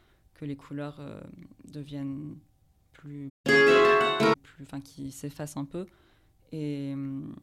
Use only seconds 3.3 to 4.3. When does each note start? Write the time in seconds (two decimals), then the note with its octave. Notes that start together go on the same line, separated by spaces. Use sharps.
3.46 C#4 G#4
3.66 F#4 C5 E5 G#5
3.85 A5
4.01 F#5
4.20 A3 E4 A#4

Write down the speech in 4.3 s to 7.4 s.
plus enfin, qui s'effacent un peu. Et,